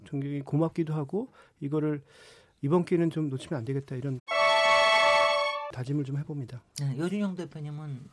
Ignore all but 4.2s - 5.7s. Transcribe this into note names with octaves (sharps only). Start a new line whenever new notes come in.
D5 E5 A5 C#6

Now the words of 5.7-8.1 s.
다짐을 좀 해봅니다. 네, 여준영 대표님은